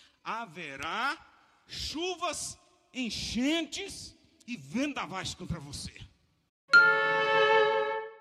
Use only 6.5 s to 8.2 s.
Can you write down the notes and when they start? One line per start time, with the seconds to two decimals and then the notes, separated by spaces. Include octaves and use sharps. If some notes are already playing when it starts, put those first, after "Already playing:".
6.73 A4 C#5 F6